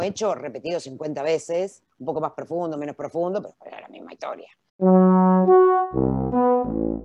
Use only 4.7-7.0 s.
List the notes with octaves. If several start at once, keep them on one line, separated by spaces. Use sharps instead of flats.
F#3
F#4
C2
B3
A1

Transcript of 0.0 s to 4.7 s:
hecho repetido 50 veces, un poco más profundo, menos profundo, pero era la misma historia,